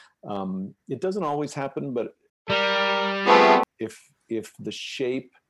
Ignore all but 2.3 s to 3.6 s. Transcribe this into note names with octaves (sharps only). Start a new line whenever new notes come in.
G3 A#4
F3 A3 B3 C4 G#4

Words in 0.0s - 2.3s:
um, it doesn't always happen, but